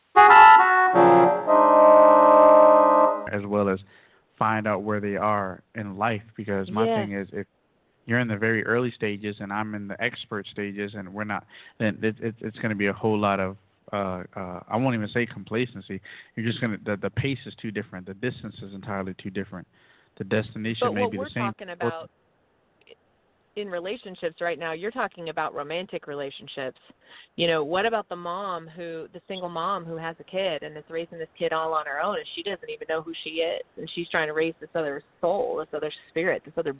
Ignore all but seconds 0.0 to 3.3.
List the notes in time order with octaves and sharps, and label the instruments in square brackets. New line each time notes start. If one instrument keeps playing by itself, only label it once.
[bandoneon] F#4 G#4
A5 B5 E6 F6
F#4
A#2 C#3 F3 F#3
[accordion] G#3 D4 D#4 C5 D#5 E5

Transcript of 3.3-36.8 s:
as well as find out where they are in life because my Yeah. thing is if you're in the very early stages and I'm in the expert stages and we're not then it, it, it's going to be a whole lot of uh uh I won't even say complacency. You're just going to the the pace is too different. The distance is entirely too different. The destination But may what be we're the same. talking about in relationships right now, you're talking about romantic relationships. You know, what about the mom who, the single mom who has a kid and is raising this kid all on her own, and she doesn't even know who she is, and she's trying to raise this other soul, this other spirit, this other